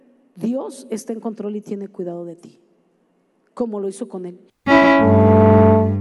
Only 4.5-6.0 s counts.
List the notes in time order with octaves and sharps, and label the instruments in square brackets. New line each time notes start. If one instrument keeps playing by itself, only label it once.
[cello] C#4 E4
[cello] G2 [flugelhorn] A3